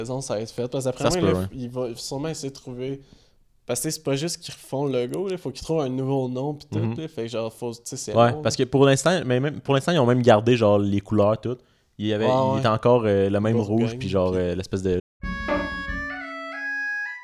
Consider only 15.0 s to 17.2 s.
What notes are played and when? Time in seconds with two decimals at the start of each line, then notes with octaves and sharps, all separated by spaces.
15.23 G#3 C#5
15.39 A3
15.48 D4
15.56 C#4
15.72 C#4
15.87 C#4 D5
16.10 F#5
16.20 E5
16.53 G#5
17.06 B5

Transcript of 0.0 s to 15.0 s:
saison, ça va être fait. Parce peut, là, ouais. il va sûrement essayer de trouver... Parce que c'est pas juste qu'ils refont le logo, il faut qu'ils trouvent un nouveau nom pis tout. Mhm. là. Fait que genre, faut... Tu sais, c'est Ouais, long, parce que pour l'instant, mais même, pour l'instant, ils ont même gardé genre les couleurs toutes. Il, y avait, il était encore euh, le même rouge, puis genre euh, l'espèce de